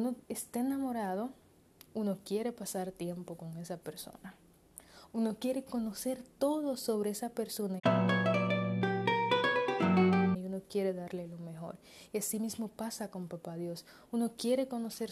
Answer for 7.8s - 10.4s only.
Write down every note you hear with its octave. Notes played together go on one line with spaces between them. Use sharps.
A#2 F#3 B3 E5
C#5
E5
D5
D5
G4
A#4
B4
C#5
B4
G4
G2 F#3 A#3 E4
F#4
G4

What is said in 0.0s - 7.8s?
uno está enamorado, uno quiere pasar tiempo con esa persona. Uno quiere conocer todo sobre esa persona